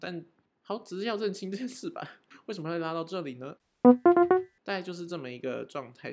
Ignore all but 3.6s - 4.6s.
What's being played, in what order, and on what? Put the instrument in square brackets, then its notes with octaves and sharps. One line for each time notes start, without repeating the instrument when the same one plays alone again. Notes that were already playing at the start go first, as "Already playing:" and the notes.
[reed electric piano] B3
F4
F4
F#4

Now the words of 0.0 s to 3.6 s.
但好，只是要认清这件事吧。为什么会拉到这里呢？